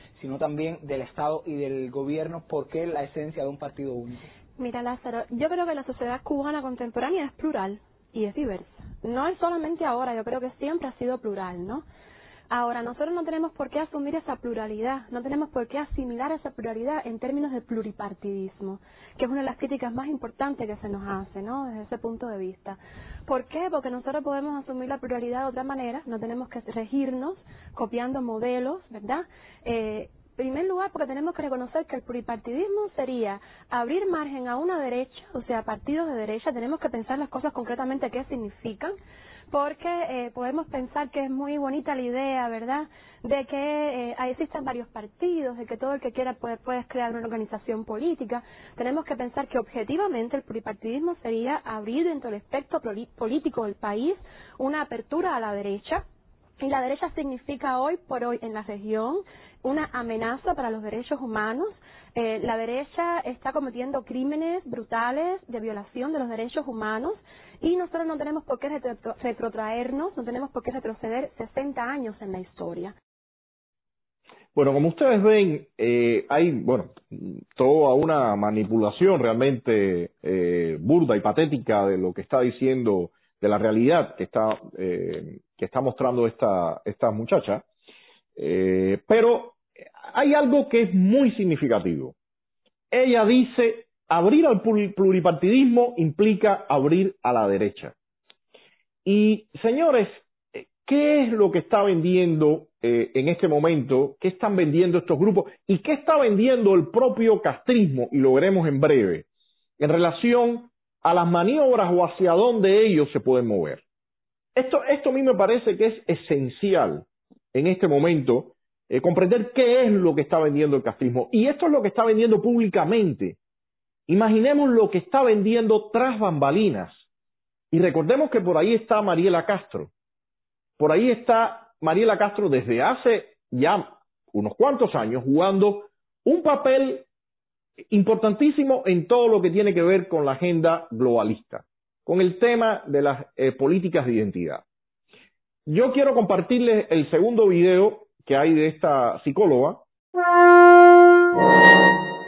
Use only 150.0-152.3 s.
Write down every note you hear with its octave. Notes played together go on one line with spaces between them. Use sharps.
F4
C2 D#3 F3 F#3 A#5